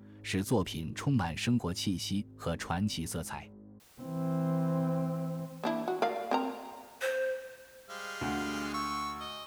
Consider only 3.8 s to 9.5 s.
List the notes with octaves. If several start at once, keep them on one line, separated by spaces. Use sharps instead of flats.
E3 C4
A#3 D4 E4
F#4
A#4 D5 F5
C4 A#4 A#5
C5
G3 G#3 F5
D2
C#6 E6
D#5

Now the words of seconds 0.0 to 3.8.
使作品充满生活气息和传奇色彩。